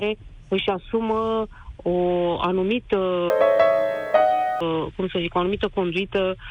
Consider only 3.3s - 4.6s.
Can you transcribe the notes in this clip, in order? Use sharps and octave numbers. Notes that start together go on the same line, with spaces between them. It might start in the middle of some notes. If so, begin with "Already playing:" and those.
Already playing: A4 C5 C#5 D#5
C#5 E5
C#5 E5
D#5 F#5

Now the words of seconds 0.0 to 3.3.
care își asumă o anumită,